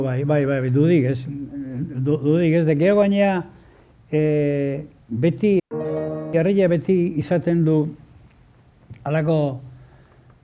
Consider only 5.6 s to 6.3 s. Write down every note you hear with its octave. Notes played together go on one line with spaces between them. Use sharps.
D#3 A#3
D#5
C#5
D#5